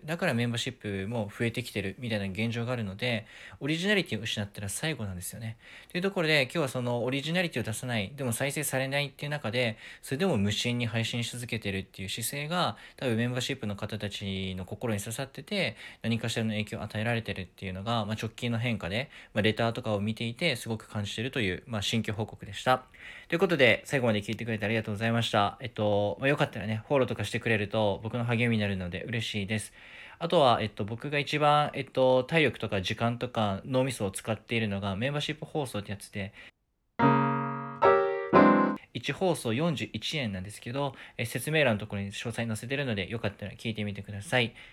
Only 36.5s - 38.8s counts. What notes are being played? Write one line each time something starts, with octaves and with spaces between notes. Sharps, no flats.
C#3 A#3
G4 A#4 C#5 A#5 E6
E3 F#3 G#3 C4 D4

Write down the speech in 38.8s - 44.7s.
1放送送41円なんですけど、え説明欄のところに詳細載せてるので、よかったら聞いてみてください。